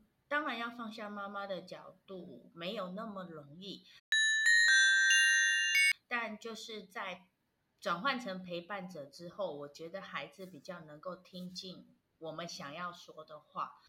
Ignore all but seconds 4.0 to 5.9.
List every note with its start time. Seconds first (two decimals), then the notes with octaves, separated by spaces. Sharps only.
4.12 A6
4.46 A#6
4.68 G6
5.10 F7
5.75 C#7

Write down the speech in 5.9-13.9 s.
但就是在转换成陪伴者之后，我觉得孩子比较能够听进我们想要说的话。